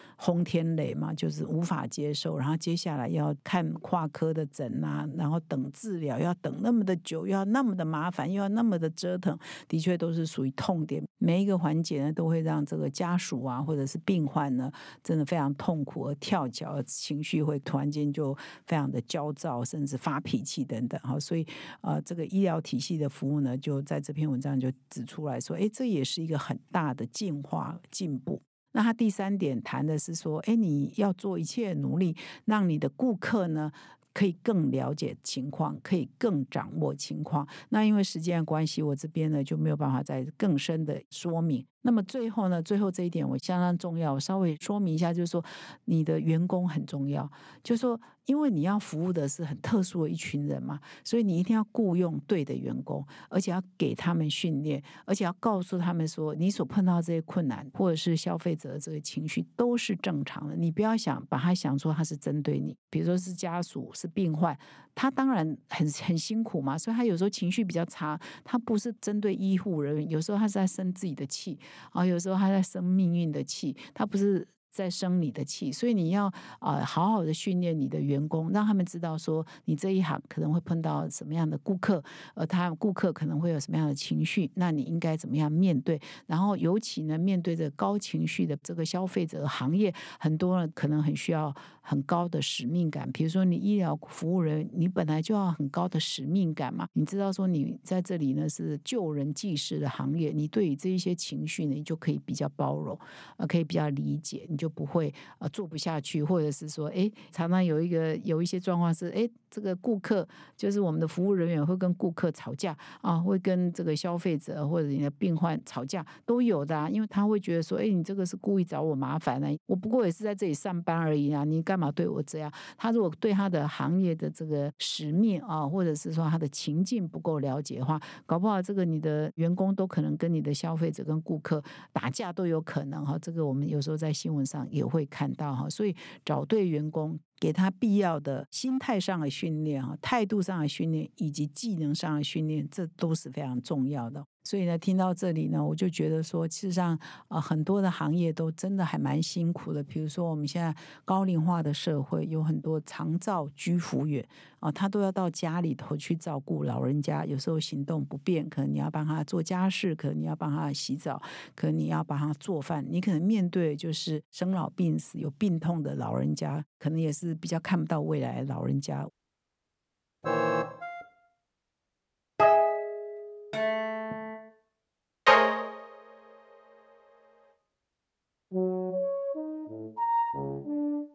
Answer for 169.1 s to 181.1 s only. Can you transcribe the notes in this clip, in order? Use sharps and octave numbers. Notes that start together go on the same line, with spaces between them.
A#2 D#3 E3 C5 C#5 E6
F5
G#4 D#5 E5
A3
A3 G#4 A#4 C5 C#5 D#5
F#3
C#5
D#4
A2
A#5
C#2
D4